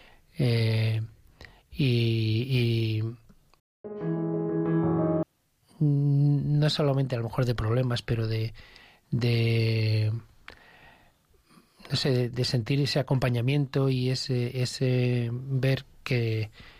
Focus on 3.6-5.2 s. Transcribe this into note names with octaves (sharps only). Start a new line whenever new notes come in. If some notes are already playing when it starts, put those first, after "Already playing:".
G#3
E3
G#3
G#3
E3
E3
F#2
D#4